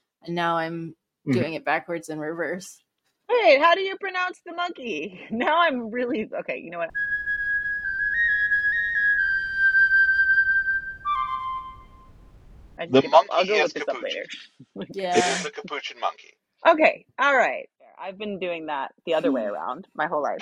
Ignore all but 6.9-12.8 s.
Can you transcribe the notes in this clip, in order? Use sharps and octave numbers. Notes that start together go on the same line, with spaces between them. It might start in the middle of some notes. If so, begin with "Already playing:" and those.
G#6
G#6
G#6
G#6
G#6
G6
G#6
A#6
G#6
G#6
A#6
G#6
G6
D6
C6
C6
C6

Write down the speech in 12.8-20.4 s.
I just The give up. I'll go is look this up later. Yeah. is the capuchin monkey. Okay, all right. I've been doing that the other Hmm. way around my whole life.